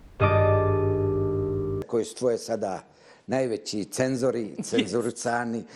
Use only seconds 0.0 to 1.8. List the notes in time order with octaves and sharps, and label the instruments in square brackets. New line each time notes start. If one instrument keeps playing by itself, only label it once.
[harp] G#1 G2 D#5 A5 D6